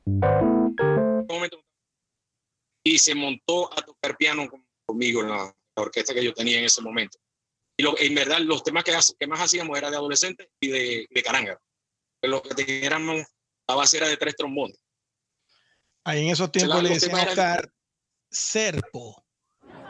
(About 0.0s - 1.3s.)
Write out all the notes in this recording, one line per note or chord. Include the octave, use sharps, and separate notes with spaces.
G2
G#1 B4 C5 D5 F#5
A3 B3 E4
D3 G4 A#4 G#6
A3 C5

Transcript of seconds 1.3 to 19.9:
momento. Y se montó a tocar piano con- conmigo en la, la orquesta que yo tenía en ese momento. Y lo, en verdad, los temas que, que más hacíamos era de adolescentes y de, de caranga. Lo que teníamos, la base era de tres trombones. Ahí en esos tiempos le Oscar Serpo.